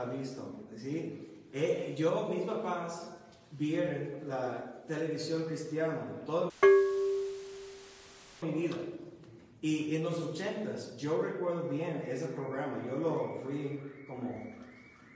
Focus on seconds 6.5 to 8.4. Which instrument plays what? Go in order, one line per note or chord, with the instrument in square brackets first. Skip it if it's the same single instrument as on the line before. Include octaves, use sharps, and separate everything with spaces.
[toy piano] G4 D5 C#6